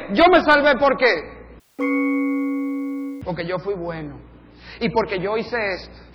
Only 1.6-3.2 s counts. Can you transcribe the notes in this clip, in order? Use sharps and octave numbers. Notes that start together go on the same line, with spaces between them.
C#4 B4 C#6 C7 C#7